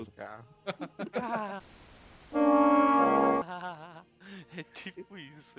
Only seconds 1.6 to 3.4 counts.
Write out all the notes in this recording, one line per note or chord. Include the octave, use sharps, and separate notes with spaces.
A#3 C#4 D4
C#2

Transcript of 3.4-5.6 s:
é tipo isso.